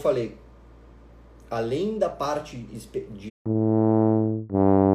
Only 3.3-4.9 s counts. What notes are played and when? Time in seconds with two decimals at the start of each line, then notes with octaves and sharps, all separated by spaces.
3.47 A2
4.51 G2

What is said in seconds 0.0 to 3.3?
falei, além da parte de